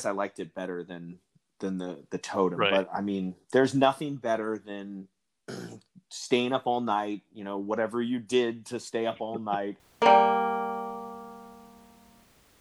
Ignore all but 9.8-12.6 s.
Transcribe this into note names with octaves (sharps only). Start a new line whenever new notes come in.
G3 A#3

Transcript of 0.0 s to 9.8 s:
I liked it better than than the the totem. Right. But I mean, there's nothing better than staying up all night. You know, whatever you did to stay up all night,